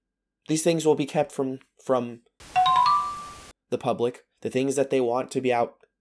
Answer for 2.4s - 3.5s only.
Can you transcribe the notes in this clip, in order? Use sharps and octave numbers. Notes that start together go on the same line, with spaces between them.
F#5
C6
B5
D6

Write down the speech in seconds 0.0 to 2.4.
these things will be kept from from